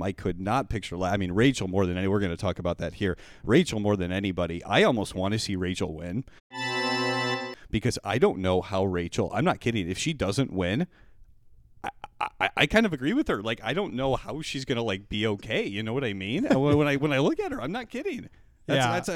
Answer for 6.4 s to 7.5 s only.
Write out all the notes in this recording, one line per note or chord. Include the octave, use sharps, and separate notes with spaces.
B2 C4 A5 B5 A6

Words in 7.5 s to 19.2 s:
because I don't know how Rachel. I'm not kidding. If she doesn't win. I, I kind of agree with her. Like I don't know how she's gonna like be okay. You know what I mean? When I when I look at her, I'm not kidding. That's, Yeah.